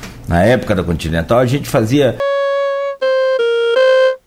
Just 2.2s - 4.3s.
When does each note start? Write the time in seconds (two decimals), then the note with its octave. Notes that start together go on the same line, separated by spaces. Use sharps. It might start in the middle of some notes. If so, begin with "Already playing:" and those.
Already playing: C#5
3.02 C5
3.39 A#4
3.76 C5